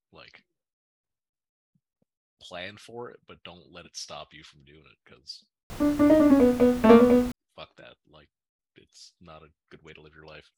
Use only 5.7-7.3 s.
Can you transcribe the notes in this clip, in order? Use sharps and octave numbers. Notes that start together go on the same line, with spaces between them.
D4
D4
D#4
D4
C#4
B3
B3
A3
A#3
B3
B3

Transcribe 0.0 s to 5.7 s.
Like plan for it, but don't let it stop you from doing it because